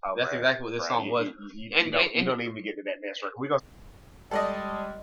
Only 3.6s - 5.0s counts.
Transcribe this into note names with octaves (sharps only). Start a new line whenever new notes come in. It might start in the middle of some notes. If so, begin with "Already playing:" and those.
G3 G#3 A4 D5 D#5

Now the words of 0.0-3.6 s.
Oh, That's right, exactly what this right. song You- was. You, you, And- don't, and- you don't even get to that next record. We're gonna